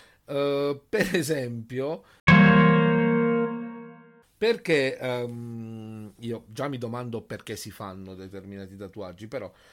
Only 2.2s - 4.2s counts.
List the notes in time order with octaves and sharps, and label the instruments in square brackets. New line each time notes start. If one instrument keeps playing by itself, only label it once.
[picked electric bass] E3 F#3 G3 [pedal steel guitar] A#3 C5 C#5